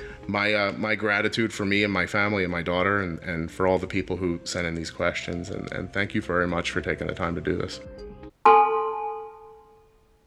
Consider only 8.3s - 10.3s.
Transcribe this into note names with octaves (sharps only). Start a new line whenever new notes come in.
A4 G#5 A5 C6